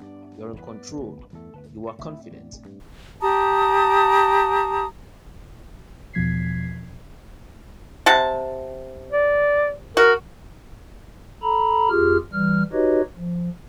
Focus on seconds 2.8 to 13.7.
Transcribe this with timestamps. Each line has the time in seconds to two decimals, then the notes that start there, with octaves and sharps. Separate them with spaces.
3.22 G4 A5 A#5 D#6
6.13 E2 B2 F3 G#6 B6 C7
8.06 C3 F#5 A5
9.12 D5
9.97 F#4 A#4
11.43 A4 A#5 B5
11.90 F2 F4 G4 G#4 F6
12.33 E3 G3 F6
12.72 D#4 F#4 G4 B4 C#5 D#5
13.17 F3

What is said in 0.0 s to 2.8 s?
you're in control, you are confident,